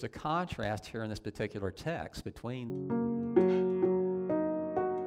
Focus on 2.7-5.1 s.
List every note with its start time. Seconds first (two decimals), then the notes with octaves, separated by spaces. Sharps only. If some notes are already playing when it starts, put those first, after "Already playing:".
Already playing: C#3 F#3
2.90 A#3
3.36 F#3
3.83 F#3
4.30 D#4
4.76 F#4